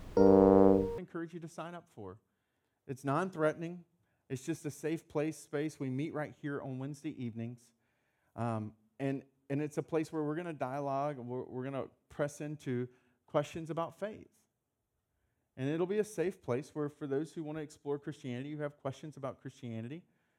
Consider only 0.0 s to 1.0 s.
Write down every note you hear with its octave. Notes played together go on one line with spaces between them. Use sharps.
G2 A#4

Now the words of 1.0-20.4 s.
encourage you to sign up for. It's non threatening, it's just a safe place, space. We meet right here on Wednesday evenings. Um, and, and it's a place where we're going to dialogue, we're, we're going to press into questions about faith. And it'll be a safe place where, for those who want to explore Christianity, who have questions about Christianity,